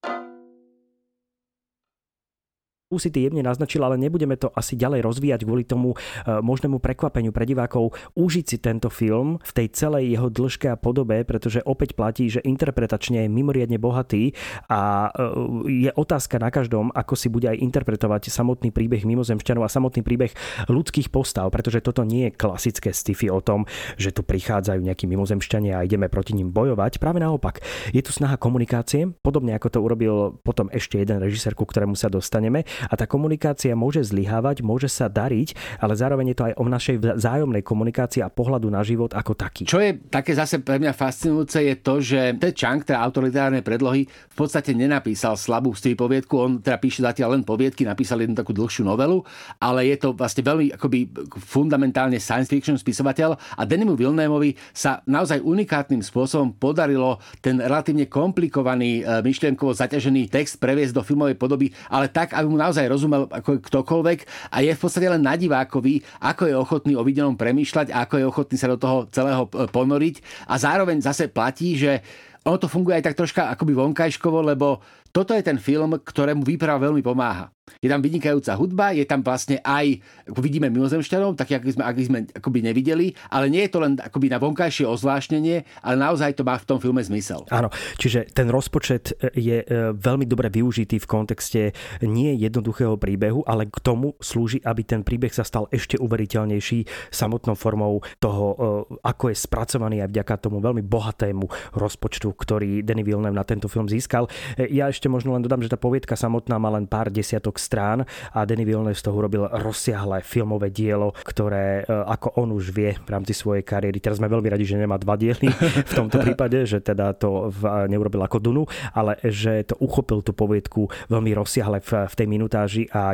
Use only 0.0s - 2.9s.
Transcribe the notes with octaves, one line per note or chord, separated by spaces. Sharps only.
B3 E4 F4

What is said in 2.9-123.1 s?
už si ty jemne naznačil, ale nebudeme to asi ďalej rozvíjať kvôli tomu možnému prekvapeniu pre divákov užiť si tento film v tej celej jeho dĺžke a podobe, pretože pretože opäť platí, že interpretačne je mimoriadne bohatý a e, je otázka na každom, ako si bude aj interpretovať samotný príbeh mimozemšťanov a samotný príbeh ľudských postav, pretože toto nie je klasické sci-fi o tom, že tu prichádzajú nejakí mimozemšťania a ideme proti ním bojovať. Práve naopak, je tu snaha komunikácie, podobne ako to urobil potom ešte jeden režisér, ku ktorému sa dostaneme a tá komunikácia môže zlyhávať, môže sa dariť, ale zároveň je to aj o našej vzájomnej komunikácii a pohľadu na život ako taký. Čo je také zase pre mňa fascinujúce fascinujúce je to, že Ted Chang, teda autor literárnej predlohy, v podstate nenapísal slabú poviedku, on teda píše zatiaľ len poviedky, napísal jednu takú dlhšiu novelu, ale je to vlastne veľmi akoby fundamentálne science fiction spisovateľ a Denimu Vilnémovi sa naozaj unikátnym spôsobom podarilo ten relatívne komplikovaný e, myšlienkovo zaťažený text previesť do filmovej podoby, ale tak, aby mu naozaj rozumel ako ktokoľvek a je v podstate len na divákovi, ako je ochotný o videom premýšľať a ako je ochotný sa do toho celého e, ponoriť a zároveň zase zase platí, že ono to funguje aj tak troška akoby vonkajškovo, lebo toto je ten film, ktorému výprava veľmi pomáha. Je tam vynikajúca hudba, je tam vlastne aj, ako vidíme mimozemšťanov, tak ako sme, ako sme akoby nevideli, ale nie je to len akoby na vonkajšie ozvláštnenie, ale naozaj to má v tom filme zmysel. Áno, čiže ten rozpočet je e, veľmi dobre využitý v kontexte nie jednoduchého príbehu, ale k tomu slúži, aby ten príbeh sa stal ešte uveriteľnejší samotnou formou toho, e, ako je spracovaný aj vďaka tomu veľmi bohatému rozpočtu, ktorý Danny Villeneuve na tento film získal. E, ja ešte možno len dodám, že tá poviedka samotná má len pár desiatok strán a Danny Villeneuve z toho urobil rozsiahle filmové dielo, ktoré e, ako on už vie v rámci svojej kariéry. Teraz sme veľmi radi, že nemá dva diely v tomto prípade, že teda to neurobil ako Dunu, ale že to uchopil tú poviedku veľmi rozsiahle v, v tej minutáži a